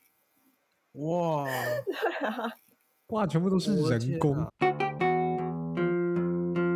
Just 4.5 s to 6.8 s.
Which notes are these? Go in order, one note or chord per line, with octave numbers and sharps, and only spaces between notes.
D2 F#4
G4
E2 F#4
E2
F3
F2
F3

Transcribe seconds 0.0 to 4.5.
哇，哇，全部都是人工